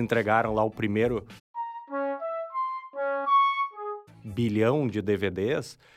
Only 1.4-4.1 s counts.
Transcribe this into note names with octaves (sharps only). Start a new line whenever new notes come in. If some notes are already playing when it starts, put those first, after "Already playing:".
A#5
C#4
E5
C6
C#4
C#6
G#4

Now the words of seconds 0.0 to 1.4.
entregaram lá o primeiro